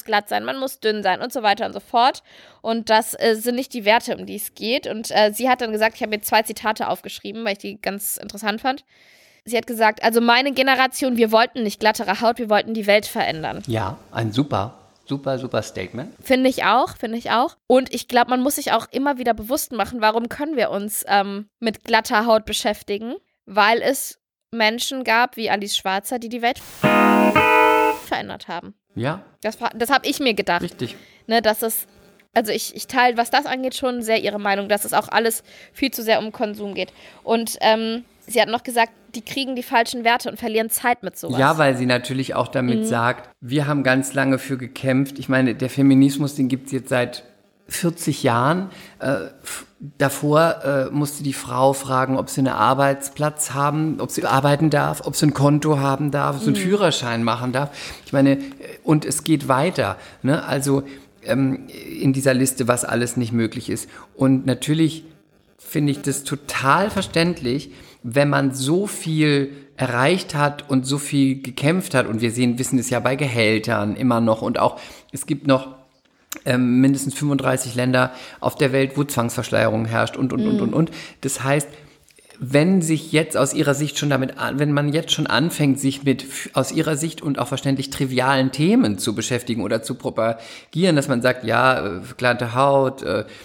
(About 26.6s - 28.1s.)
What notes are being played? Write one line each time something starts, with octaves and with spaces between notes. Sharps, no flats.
G#3 B3 D#4 F4 G#4
D#4 A4 B4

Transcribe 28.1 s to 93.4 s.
verändert haben. Ja. Das, das habe ich mir gedacht. Richtig. Ne, dass es, also ich, ich teile, was das angeht, schon sehr ihre Meinung, dass es auch alles viel zu sehr um Konsum geht. Und ähm, sie hat noch gesagt, die kriegen die falschen Werte und verlieren Zeit mit sowas. Ja, weil sie natürlich auch damit mhm. sagt, wir haben ganz lange für gekämpft. Ich meine, der Feminismus, den gibt es jetzt seit 40 Jahren. Äh, davor äh, musste die Frau fragen, ob sie einen Arbeitsplatz haben, ob sie arbeiten darf, ob sie ein Konto haben darf, ob sie einen mhm. Führerschein machen darf. Ich meine, äh, und es geht weiter. Ne? Also ähm, in dieser Liste, was alles nicht möglich ist. Und natürlich finde ich das total verständlich, wenn man so viel erreicht hat und so viel gekämpft hat. Und wir sehen, wissen es ja bei Gehältern immer noch. Und auch, es gibt noch ähm, mindestens 35 Länder auf der Welt, wo Zwangsverschleierung herrscht und, und, mhm. und, und, und. Das heißt, wenn sich jetzt aus ihrer Sicht schon damit, wenn man jetzt schon anfängt, sich mit aus ihrer Sicht und auch verständlich trivialen Themen zu beschäftigen oder zu propagieren, dass man sagt, ja, äh, verklärte Haut, äh,